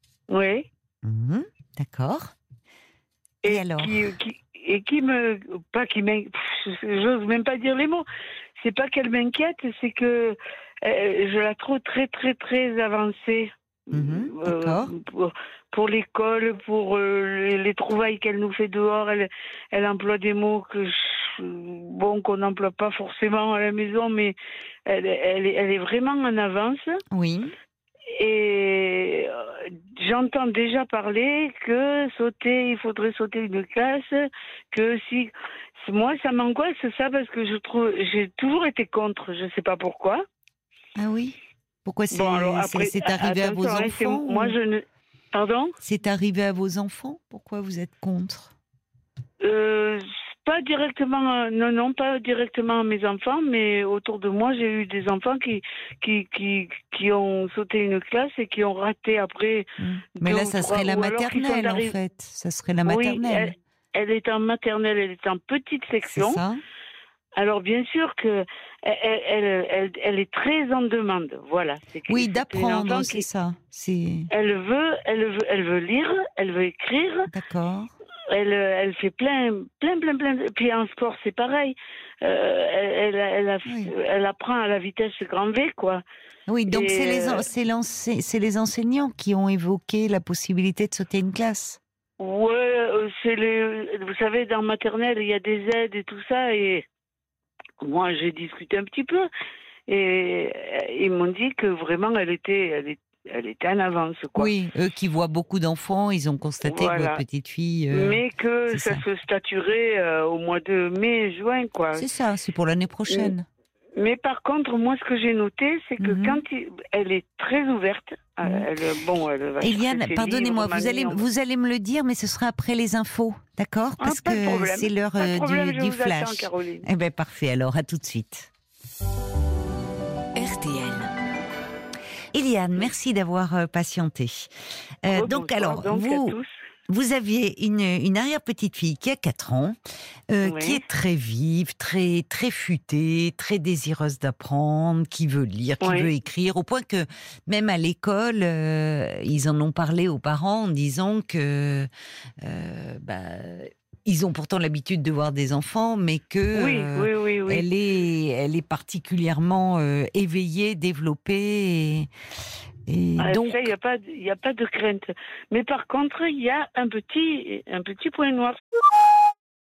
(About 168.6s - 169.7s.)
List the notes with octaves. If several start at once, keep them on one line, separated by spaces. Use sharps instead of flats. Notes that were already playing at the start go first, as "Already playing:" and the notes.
A#4
D6
G#5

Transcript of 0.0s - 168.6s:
Oui. Mhm, D'accord. Et, Et alors qui, qui- et qui me... Pas qui m'inquiète... J'ose même pas dire les mots. C'est pas qu'elle m'inquiète, c'est que euh, je la trouve très très très avancée. Mhm, Euh, pour pour l'école, pour euh, les, les trouvailles qu'elle nous fait dehors, elle, elle emploie des mots que je- bon qu'on n'emploie pas forcément à la maison, mais elle, elle, est- elle est vraiment en avance. Oui. Et euh, j'entends déjà parler que sauter, il faudrait sauter une classe, que si moi ça m'angoisse ça parce que je trouve j'ai toujours été contre, je sais pas pourquoi. Ah oui Pourquoi c'est Bon c'est- c'est arrivé à vos c'est- enfants Moi je ne pardon. C'est arrivé à vos enfants Pourquoi vous êtes contre Euh, pas directement, euh, non, non, pas directement à mes enfants, mais autour de moi, j'ai eu des enfants qui, qui, qui, qui ont sauté une classe et qui ont raté après. Hmm. Mais là, ça serait la maternelle en fait. Ça serait la Oui, maternelle. Elle est en maternelle, elle est en petite c'est section. ça Alors bien sûr que elle, elle, elle, elle est très en demande. Voilà. Oui, d'apprendre, c'est ça. Elle veut, elle veut, elle veut lire, elle veut écrire. d'accord. Elle, elle fait plein, plein, plein, plein. Puis en sport, c'est pareil. Euh, elle, elle, elle, a- Oui. elle apprend à la vitesse grand V, quoi. Oui, donc c'est les, euh, c'est les enseignants qui ont évoqué la possibilité de sauter une classe. Ouais, euh, c'est les. Vous savez, dans maternelle, il y a des aides et tout ça, et moi, j'ai discuté un petit peu, et ils m'ont dit que vraiment, elle était, elle est- elle était en avance, quoi. Oui, eux qui voient beaucoup d'enfants, ils ont constaté que votre petite fille. euh, Mais que ça, ça. se statuerait euh, au mois de mai, juin, quoi. C'est ça, c'est pour l'année prochaine. Mais par contre, moi, ce que j'ai noté, c'est que Mhm. quand il- elle est très ouverte. Elle, bon, elle va Eliane, ses pardonnez-moi, vous allez, on- vous allez me le dire, mais ce sera après les infos, d'accord Ah, Parce que c'est l'heure euh, du, je du vous attends, flash. Caroline. Eh ben parfait, alors à tout de suite. RTL. Eliane, merci d'avoir euh, patienté. Euh, donc alors, donc, à vous, tous. Vous aviez une, une arrière-petite-fille qui a 4 ans, euh, Oui. qui est très vive, très très futée, très désireuse d'apprendre, qui veut lire, qui Oui. veut écrire, au point que même à l'école, euh, ils en ont parlé aux parents en disant que euh, bah, ils ont pourtant l'habitude de voir des enfants, mais que Oui, euh, oui, oui, oui. elle est elle est particulièrement euh, éveillée, développée. Et, et Ah, donc, il n'y a a pas de crainte. Mais par contre, il y a un petit, un petit point noir.